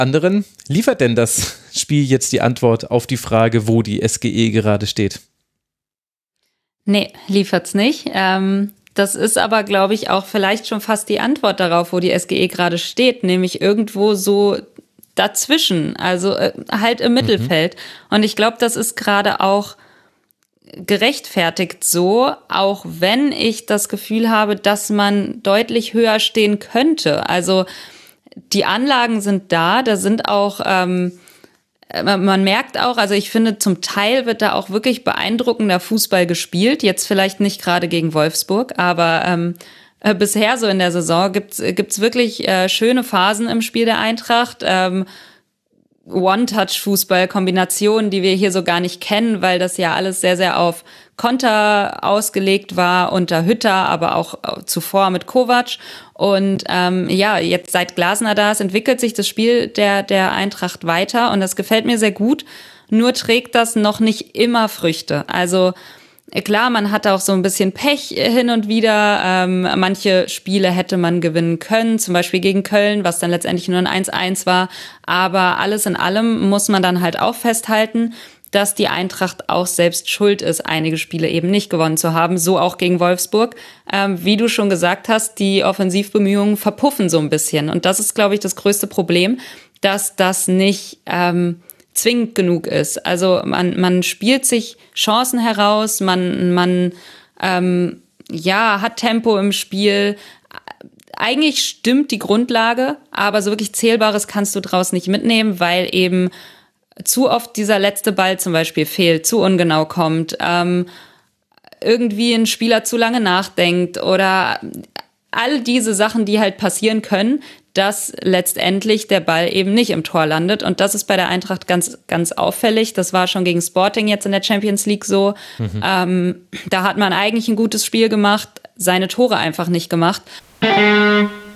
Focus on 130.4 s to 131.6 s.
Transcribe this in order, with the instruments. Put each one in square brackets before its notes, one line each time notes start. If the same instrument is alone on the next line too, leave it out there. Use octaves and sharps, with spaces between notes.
[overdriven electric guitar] A3
G4
G#3